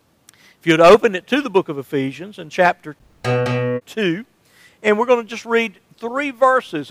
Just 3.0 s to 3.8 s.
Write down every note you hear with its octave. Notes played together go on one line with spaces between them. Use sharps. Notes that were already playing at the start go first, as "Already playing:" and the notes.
B2
B2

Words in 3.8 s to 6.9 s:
2, and we're going to just read three verses.